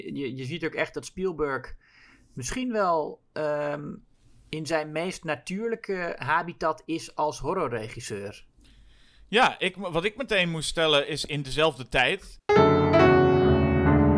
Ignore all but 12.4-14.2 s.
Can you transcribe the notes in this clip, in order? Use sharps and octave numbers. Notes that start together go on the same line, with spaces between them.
G#4
F#1 F#2 D3 A4
E4
E1 E2 C#3 F#4
E1 D2 C#3
E1 D2 D3 G#3 D4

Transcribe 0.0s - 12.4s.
je, je ziet ook echt dat Spielberg misschien wel ehm, in zijn meest natuurlijke habitat is als horrorregisseur. Ja, ik, wat ik meteen moest stellen is in dezelfde tijd.